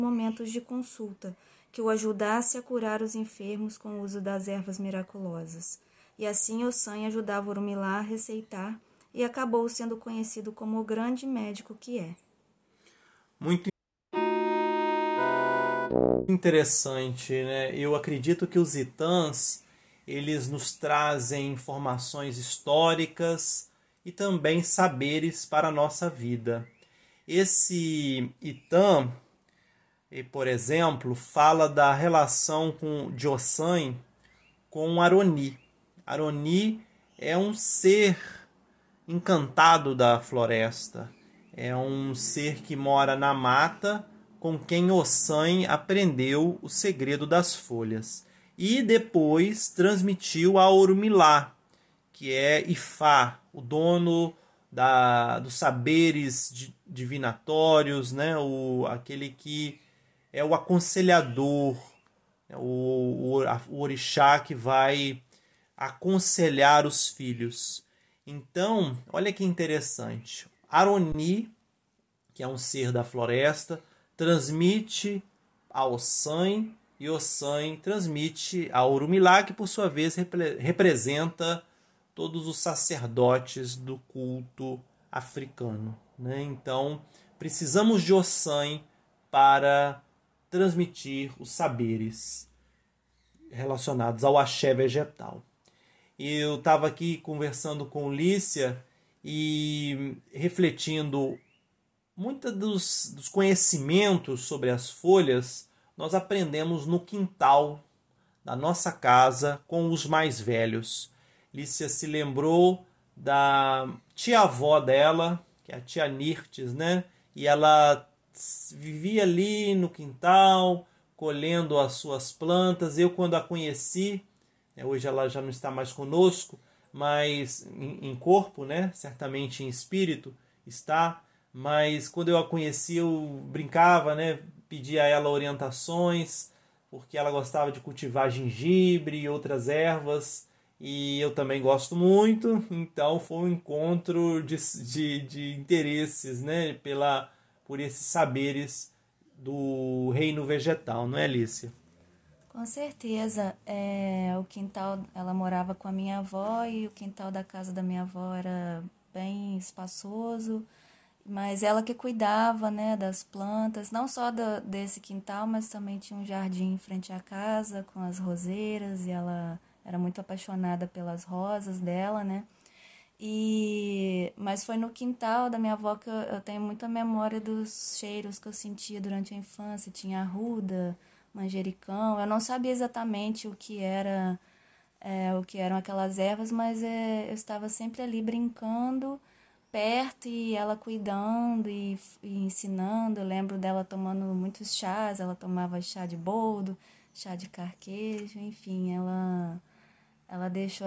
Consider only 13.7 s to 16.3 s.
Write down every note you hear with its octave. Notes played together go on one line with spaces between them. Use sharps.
A3 D#4 F4 F#4
C3 B4
B1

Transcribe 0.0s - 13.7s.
momentos de consulta, que o ajudasse a curar os enfermos com o uso das ervas miraculosas. E assim Ossan ajudava Orumilá a receitar e acabou sendo conhecido como o grande médico que é. Muito